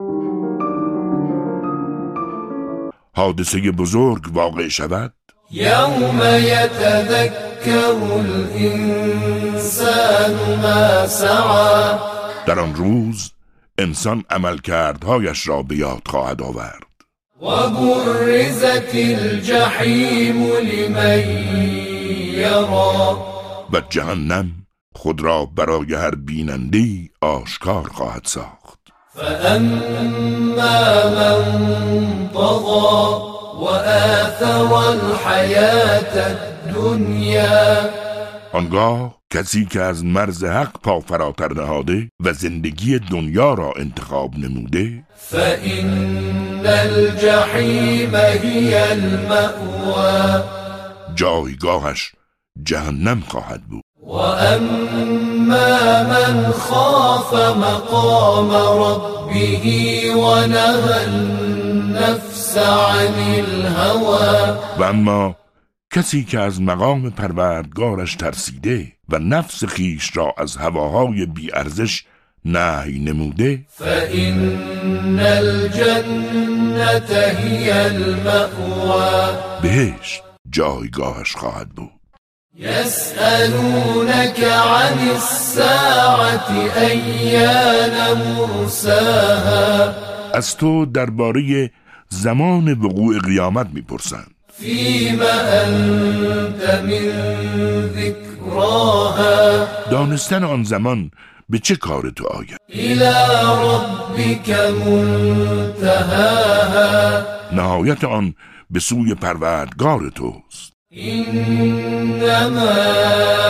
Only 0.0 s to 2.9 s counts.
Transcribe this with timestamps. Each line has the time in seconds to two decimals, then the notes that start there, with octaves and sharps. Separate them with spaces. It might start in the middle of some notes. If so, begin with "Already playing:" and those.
Already playing: G3
0.08 D#3
0.26 F#3
0.43 A#3
0.60 D4 D6
0.77 D#3
0.95 F#3
1.12 D3
1.29 F3
1.46 A#3
1.63 D3 D#6
1.81 D3
1.98 F3
2.16 E3 D6
2.33 A3
2.50 C#4
2.67 E3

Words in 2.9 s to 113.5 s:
حادثه بزرگ واقع شود؟ يوم يتذكر الإنسان ما سعى در آن روز انسان عملکردهایش را به یاد خواهد آورد. وبرزت الجحيم لمن يرى و جهنم خود را برای هر بیننده آشکار خواهد ساخت. فأما من طغى وآثر الحياة الدنيا. آنگاه کسی که از مرز حق پا فراتر نهاده و زندگی دنیا را انتخاب نموده فإن الجحيم هي المأوى جایگاهش جهنم خواهد بود. وأما من خاف مقام ربه ونهى النفس عن الهوى. و اما کسی که از مقام پروردگارش ترسیده و نفس خیش را از هواهای بیارزش نهی نموده فإن الجنة هي المأوى. بهشت جایگاهش خواهد بود. يسألونك عن الساعة أيان مرساها. از تو درباره زمان وقوع قیامت می‌پرسند. فيم أنت من ذكراها. دانستن آن زمان به چه کار تو آید؟ إلى ربك منتهاها. نهایت آن به سوی پروردگار توست. إنما